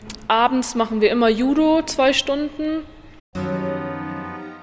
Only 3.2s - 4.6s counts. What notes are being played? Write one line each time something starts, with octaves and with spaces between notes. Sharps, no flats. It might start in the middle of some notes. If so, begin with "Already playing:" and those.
F#2 D#3 F3 F#3 B3 D#4 G4 A#5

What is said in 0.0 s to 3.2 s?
abends machen wir immer Judo, zwei Stunden.